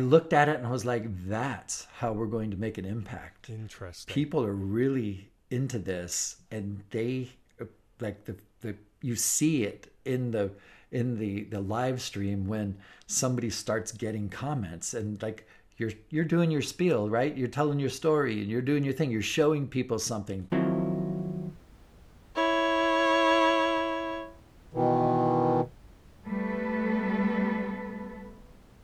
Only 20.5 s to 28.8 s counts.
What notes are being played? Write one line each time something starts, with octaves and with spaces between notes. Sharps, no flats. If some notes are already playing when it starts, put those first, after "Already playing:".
D#3 F3 F#3 A#3 C4 E4
E4 C#5
B2 D#3 E3
G3 A3 B3 A4 B4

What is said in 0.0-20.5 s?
looked at it and I was like that's how we're going to make an impact Interesting. people are really into this and they like the, the you see it in the in the the live stream when somebody starts getting comments and like you're you're doing your spiel right? You're telling your story and you're doing your thing. You're showing people something.